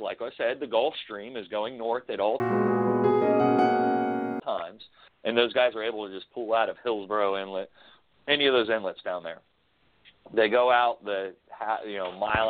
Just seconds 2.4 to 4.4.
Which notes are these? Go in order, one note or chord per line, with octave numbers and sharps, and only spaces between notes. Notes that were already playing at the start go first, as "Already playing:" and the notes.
Already playing: A#2 F#4
G#3 B3
A#2 G#4
G#3 B3
B2 G#4
A#3 C#4 D#5
B2 F#5
A#3 C#4 F#5